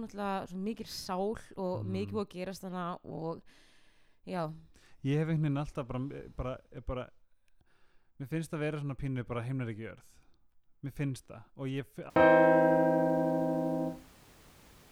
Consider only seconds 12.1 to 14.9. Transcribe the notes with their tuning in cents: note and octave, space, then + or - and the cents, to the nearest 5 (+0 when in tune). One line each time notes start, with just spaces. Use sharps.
E3 +0 C4 +0 D#4 +30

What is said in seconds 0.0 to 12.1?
náttúrulega svo mikið sál og Mhm. mikið búið að gerast þarna og já, ég hef einhvern veginn alltaf bara, bara, bara mér finnst að vera svona pínu bara heimnar ekki jörð mér finnst það. Og ég fi-